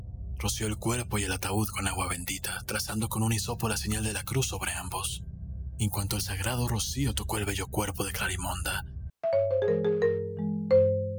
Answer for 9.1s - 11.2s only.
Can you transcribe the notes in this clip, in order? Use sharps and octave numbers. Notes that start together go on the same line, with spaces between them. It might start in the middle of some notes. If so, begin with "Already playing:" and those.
E5
G2 C#5
C5
G#4
E3 G#3 A#4
G#4
G2 A#4
E3 G#3
G2 C5